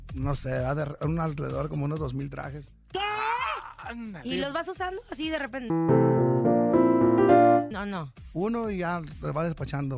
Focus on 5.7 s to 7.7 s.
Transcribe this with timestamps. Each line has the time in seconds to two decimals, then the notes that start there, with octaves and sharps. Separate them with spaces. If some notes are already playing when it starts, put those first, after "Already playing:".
Already playing: E3
5.89 C3 A3
6.17 A#2
6.44 F3 A#3 D4
6.73 A#2 C4 E4
7.01 A#2
7.18 G4
7.29 A#2 D4 F4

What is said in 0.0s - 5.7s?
no sé, un alrededor como unos dos mil trajes. ¿Qué? Ándale. ¿Y los vas usando así de repente?